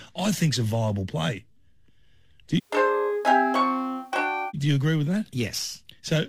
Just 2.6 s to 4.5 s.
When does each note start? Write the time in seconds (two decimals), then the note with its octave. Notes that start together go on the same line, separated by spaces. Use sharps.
2.72 D4 G#4 A4 C5
3.25 C4 G4 E5 G#5
3.54 F3 C#6
4.13 D4 F#4 G5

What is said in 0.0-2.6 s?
I think's a viable play. Do,